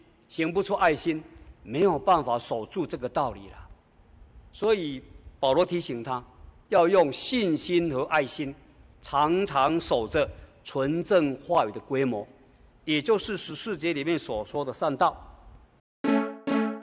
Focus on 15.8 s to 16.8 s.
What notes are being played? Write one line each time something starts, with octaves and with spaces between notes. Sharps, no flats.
A3 C#4
A3 C#4